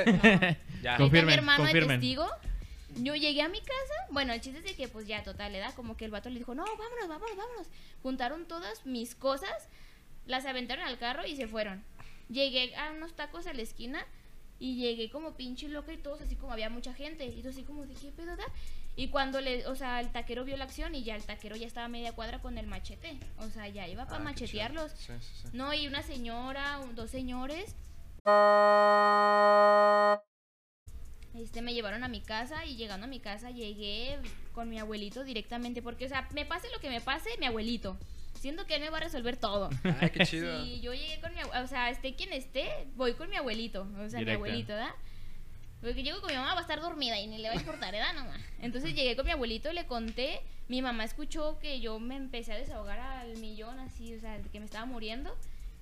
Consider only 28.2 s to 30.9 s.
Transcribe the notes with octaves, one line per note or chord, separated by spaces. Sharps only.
G#3 D#5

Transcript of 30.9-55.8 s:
este, me llevaron a mi casa y llegando a mi casa llegué con mi abuelito directamente, porque, o sea, me pase lo que me pase, mi abuelito. Siento que él me va a resolver todo. Ay, qué chido. Sí, yo llegué con mi abuelito, o sea, esté quien esté, voy con mi abuelito, o sea, mi abuelito, ¿verdad? Porque llego con mi mamá, va a estar dormida y ni le va a importar, ¿verdad? Nomás. Entonces llegué con mi abuelito, le conté, mi mamá escuchó que yo me empecé a desahogar al millón, así, o sea, de que me estaba muriendo.